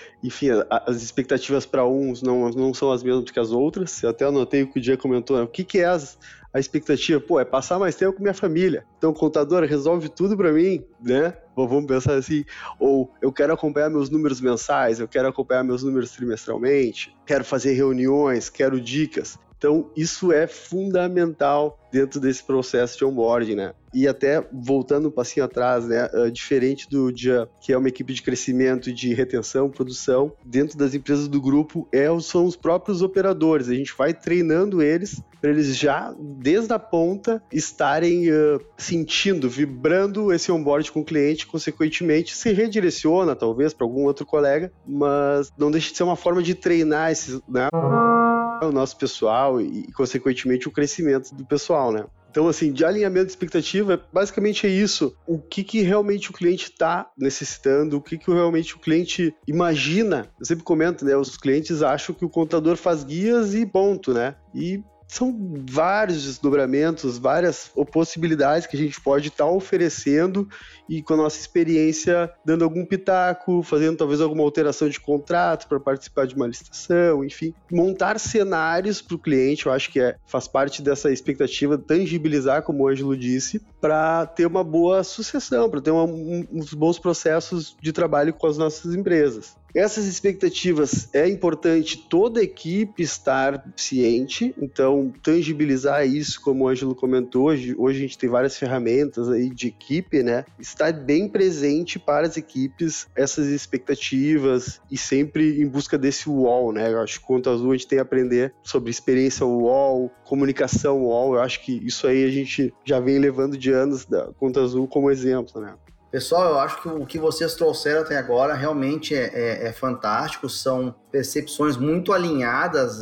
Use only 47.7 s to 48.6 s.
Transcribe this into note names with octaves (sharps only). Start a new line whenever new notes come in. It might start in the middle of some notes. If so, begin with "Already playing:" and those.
E3
C#3
A#3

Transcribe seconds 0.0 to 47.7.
enfim, as expectativas para uns não, não são as mesmas que as outras. Eu até anotei o que o Dia comentou, né? O que, que é as, a expectativa? Pô, é passar mais tempo com minha família. Então, contador resolve tudo para mim, né? Ou vamos pensar assim, ou eu quero acompanhar meus números mensais, eu quero acompanhar meus números trimestralmente, quero fazer reuniões, quero dicas. Então, isso é fundamental dentro desse processo de onboarding, né? E até voltando um passinho atrás, né? Uh, diferente do dia que é uma equipe de crescimento de retenção, produção, dentro das empresas do grupo é, são os próprios operadores. A gente vai treinando eles para eles já, desde a ponta, estarem uh, sentindo, vibrando esse onboard com o cliente, consequentemente se redireciona, talvez, para algum outro colega, mas não deixa de ser uma forma de treinar esse, né,